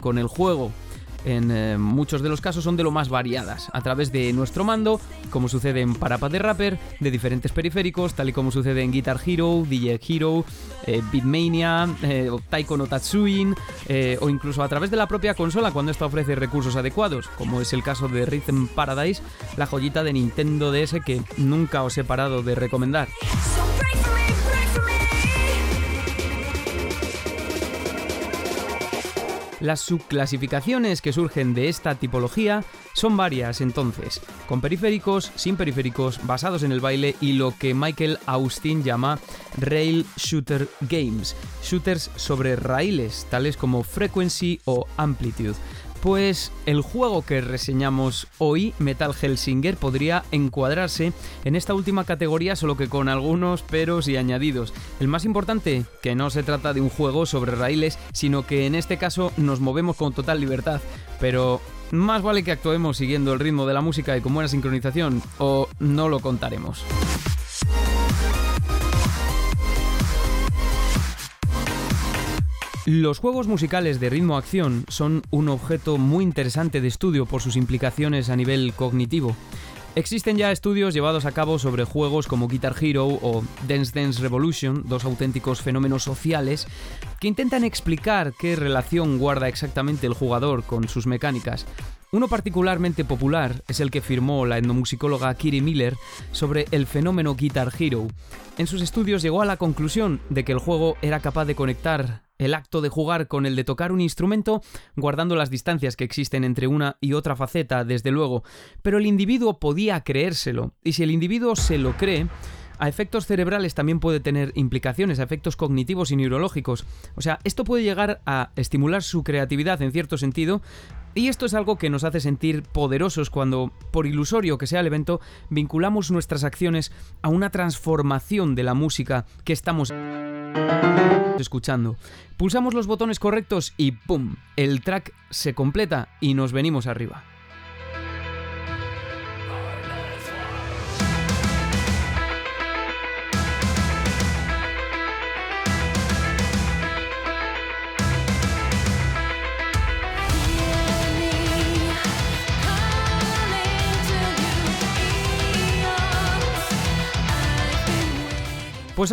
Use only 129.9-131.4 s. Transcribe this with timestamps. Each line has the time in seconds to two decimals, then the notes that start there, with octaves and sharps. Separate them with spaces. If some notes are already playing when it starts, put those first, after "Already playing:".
Already playing: D3
130.55 D#3 D#4
130.68 E3 E4
130.82 F3 F4
130.97 F#3 F#4
131.11 G3 G4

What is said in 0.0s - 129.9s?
con el juego en eh, muchos de los casos son de lo más variadas, a través de nuestro mando, como sucede en Parapad de Rapper, de diferentes periféricos, tal y como sucede en Guitar Hero, DJ Hero, eh, Beatmania, eh, Taiko no Tatsuin, o incluso a través de la propia consola cuando esta ofrece recursos adecuados, como es el caso de Rhythm Paradise, la joyita de Nintendo DS que nunca os he parado de recomendar. Las subclasificaciones que surgen de esta tipología Son varias entonces, con periféricos, sin periféricos, basados en el baile y lo que Michael Austin llama Rail Shooter Games, shooters sobre raíles, tales como Frequency o Amplitude. Pues el juego que reseñamos hoy, Metal Hellsinger, podría encuadrarse en esta última categoría, solo que con algunos peros y añadidos. El más importante, que no se trata de un juego sobre raíles, sino que en este caso nos movemos con total libertad. Pero más vale que actuemos siguiendo el ritmo de la música y con buena sincronización, o no lo contaremos. Los juegos musicales de ritmo-acción son un objeto muy interesante de estudio por sus implicaciones a nivel cognitivo. Existen ya estudios llevados a cabo sobre juegos como Guitar Hero o Dance Dance Revolution, dos auténticos fenómenos sociales, que intentan explicar qué relación guarda exactamente el jugador con sus mecánicas. Uno particularmente popular es el que firmó la etnomusicóloga Kiri Miller sobre el fenómeno Guitar Hero. En sus estudios llegó a la conclusión de que el juego era capaz de conectar el acto de jugar con el de tocar un instrumento, guardando las distancias que existen entre una y otra faceta, desde luego, pero el individuo podía creérselo, y si el individuo se lo cree, a efectos cerebrales también puede tener implicaciones, a efectos cognitivos y neurológicos. O sea, esto puede llegar a estimular su creatividad en cierto sentido, y esto es algo que nos hace sentir poderosos cuando, por ilusorio que sea el evento, vinculamos nuestras acciones a una transformación de la música que estamos